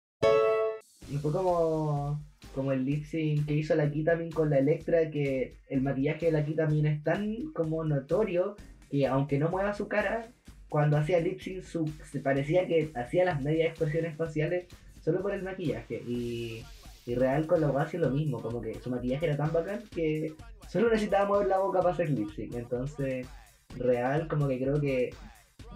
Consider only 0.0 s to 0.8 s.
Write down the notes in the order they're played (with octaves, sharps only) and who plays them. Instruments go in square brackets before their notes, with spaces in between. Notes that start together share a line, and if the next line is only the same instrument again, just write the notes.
[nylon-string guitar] A4 C#5 [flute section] E5